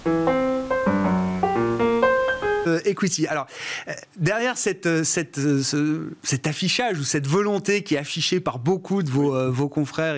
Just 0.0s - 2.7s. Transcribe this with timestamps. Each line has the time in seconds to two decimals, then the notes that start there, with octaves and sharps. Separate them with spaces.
0.06 E3
0.27 C4
0.71 C5
0.86 G2
1.04 F#2
1.43 G4
1.55 A#2
1.79 A#3
2.02 C5
2.28 G6
2.42 G#4